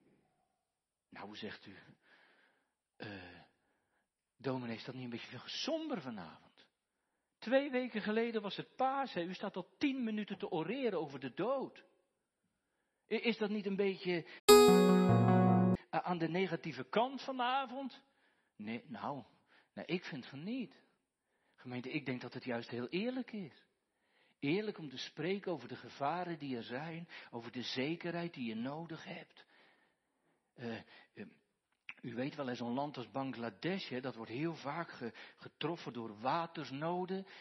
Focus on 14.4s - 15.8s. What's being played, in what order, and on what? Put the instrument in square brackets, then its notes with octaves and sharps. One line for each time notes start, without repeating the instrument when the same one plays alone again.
[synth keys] B3 [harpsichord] G#4
[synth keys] F#3
F#3
A#2
F#3
A#2